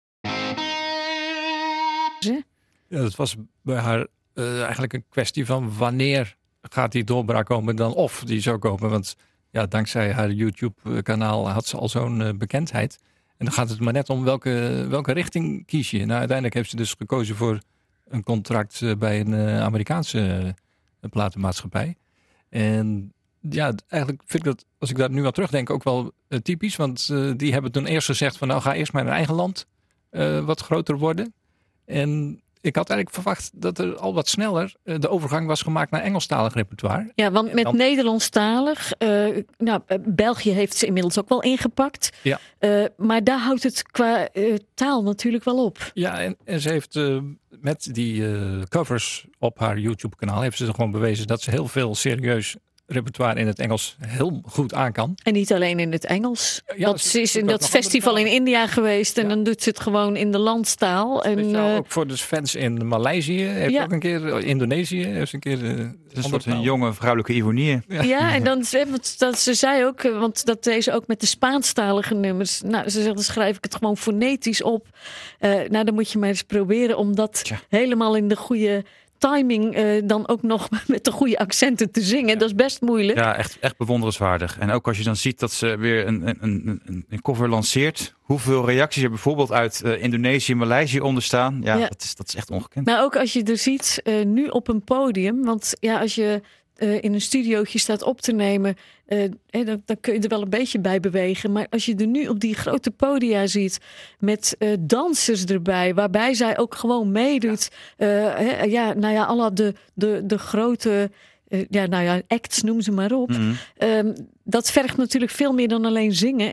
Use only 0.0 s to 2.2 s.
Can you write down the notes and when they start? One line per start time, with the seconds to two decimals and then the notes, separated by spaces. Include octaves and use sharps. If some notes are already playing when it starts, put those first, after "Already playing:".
0.25 G#2 C4
0.57 D#4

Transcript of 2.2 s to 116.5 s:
Hè? Ja, dat was bij haar eigenlijk een kwestie van wanneer gaat die doorbraak komen dan of die zou komen. Want ja, dankzij haar YouTube-kanaal had ze al zo'n bekendheid. En dan gaat het maar net om welke, welke richting kies je. Nou, uiteindelijk heeft ze dus gekozen voor een contract eh, bij een eh, Amerikaanse eh, platenmaatschappij. En ja, eigenlijk vind ik dat, als ik daar nu aan terugdenk, ook wel typisch. Want die hebben toen eerst gezegd van nou ga eerst maar in eigen land wat groter worden. En ik had eigenlijk verwacht dat er al wat sneller eh, de overgang was gemaakt naar Engelstalig repertoire. Ja, want met dan- Nederlandstalig, eh, nou, eh, België heeft ze inmiddels ook wel ingepakt. Ja. Maar daar houdt het qua taal natuurlijk wel op. Ja, en, en ze heeft met die covers op haar YouTube-kanaal... heeft ze gewoon bewezen dat ze heel veel serieus repertoire in het Engels heel goed aan kan. En niet alleen in het Engels. Ja, Want ze- is in dat ook festival in India geweest. En Ja. dan doet ze het gewoon in de landstaal. En, Speciaal eh, ook voor de fans in Maleisië. Heeft Ja. ook een keer, eh, Indonesië heeft een keer. eh, Het is een soort een jonge vrouwelijke ironie. Ja, en dan dat ze zei ook, want dat deed ze ook met de Spaanstalige nummers. Nou, ze zegt, dan schrijf ik het gewoon fonetisch op. Eh, nou, dan moet je maar eens proberen om dat helemaal in de goede timing eh, dan ook nog met de goede accenten te zingen. Dat is best moeilijk. Ja, echt, echt bewonderenswaardig. En ook als je dan ziet dat ze weer een, een, een, een- cover lanceert. Hoeveel reacties er bijvoorbeeld uit eh, Indonesië en Maleisië onder staan. Ja, Ja. Dat, is, dat is echt ongekend. Maar ook als je er ziet, eh, nu op een podium. Want ja, als je eh, in een studiootje staat op te nemen, eh, dan, dan kun je er wel een beetje bij bewegen. Maar als je er nu op die grote podia ziet, met eh, dansers erbij, waarbij zij ook gewoon meedoet. Ja, hè, ja nou ja, alle de, de, de grote. ja, nou ja, acts noem ze maar op. Mhm. Ehm, dat vergt natuurlijk veel meer dan alleen zingen.